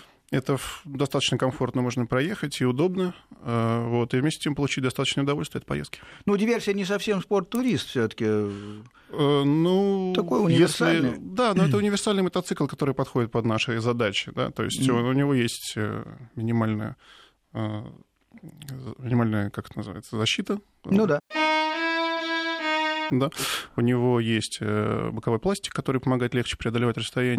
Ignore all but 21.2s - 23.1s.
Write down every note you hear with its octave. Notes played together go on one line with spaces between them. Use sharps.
D#4
E4
E4
D#4